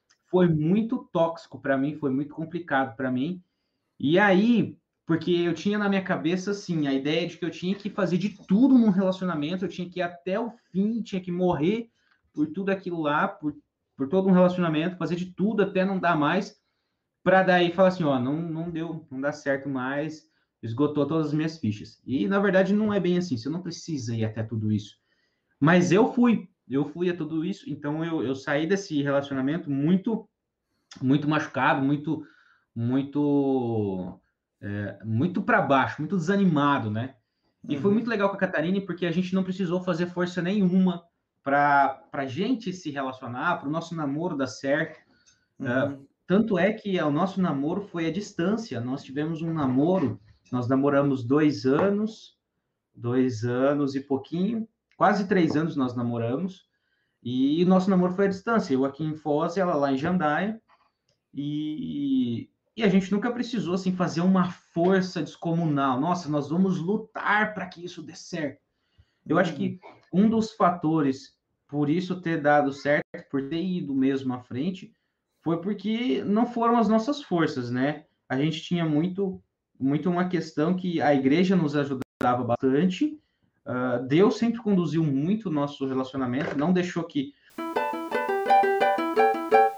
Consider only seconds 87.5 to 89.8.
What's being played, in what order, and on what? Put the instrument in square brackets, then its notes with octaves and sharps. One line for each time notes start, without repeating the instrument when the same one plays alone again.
[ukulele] E4
B4 D5 A5
E4
B4 D5 A5
G4
B4 D5 G5
G4
B4 D5 G5
E4
A4 C#5 G5
E4
A4 C#5 G5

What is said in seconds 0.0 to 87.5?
foi muito tóxico para mim, foi muito complicado para mim. E aí, porque eu tinha na minha cabeça, assim, a ideia de que eu tinha que fazer de tudo num relacionamento, eu tinha que ir até o fim, tinha que morrer por tudo aquilo lá, por por todo um relacionamento, fazer de tudo até não dar mais, para daí falar assim, ó, não, não deu, não dá certo mais, esgotou todas as minhas fichas. E na verdade não é bem assim, você não precisa ir até tudo isso. Mas eu fui, eu fui a tudo isso, então eu, eu saí desse relacionamento muito, muito machucado, muito, muito, é, muito para baixo, muito desanimado, né? E uhum. foi muito legal com a Catarine, porque a gente não precisou fazer força nenhuma para a gente se relacionar, para o nosso namoro dar certo. Uhum. Uh, tanto é que o nosso namoro foi à distância. Nós tivemos um namoro, nós namoramos dois anos, dois anos e pouquinho, quase três anos nós namoramos, e nosso namoro foi à distância. Eu aqui em Foz, ela lá em Jandaia, e, e a gente nunca precisou assim fazer uma força descomunal. Nossa, nós vamos lutar para que isso dê certo. Eu acho que um dos fatores por isso ter dado certo, por ter ido mesmo à frente, foi porque não foram as nossas forças, né? A gente tinha muito, muito uma questão que a igreja nos ajudava bastante, uh, Deus sempre conduziu muito o nosso relacionamento, não deixou que